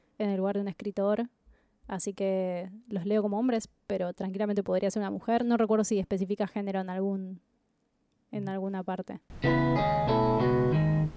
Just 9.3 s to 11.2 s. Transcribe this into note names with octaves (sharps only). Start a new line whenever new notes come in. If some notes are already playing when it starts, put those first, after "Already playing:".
C#3 E3 B3 E4 B4
D#2 C#3 G#3 C#4 G#4
B2 A3 C#4 E4 A4
C#2 B2 G#3 B3 F#4
D#2 D#3 G#3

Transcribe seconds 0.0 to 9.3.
en el lugar de un escritor. Así que los leo como hombres, pero tranquilamente podría ser una mujer. No recuerdo si especifica género en algún en alguna parte.